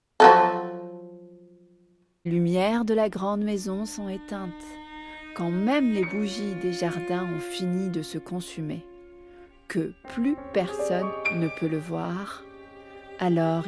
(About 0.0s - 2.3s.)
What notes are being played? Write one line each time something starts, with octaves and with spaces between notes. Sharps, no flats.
F3 F#3 A4